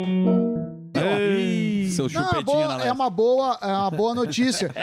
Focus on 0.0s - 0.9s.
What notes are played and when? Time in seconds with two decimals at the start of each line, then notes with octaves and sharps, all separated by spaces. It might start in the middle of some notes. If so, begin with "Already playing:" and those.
Already playing: F#3
0.24 A#3 D#4 A#4 E5
0.56 E3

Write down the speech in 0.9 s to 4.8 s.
ó. Seu Não, é, boa- na é uma boa, é uma boa notícia.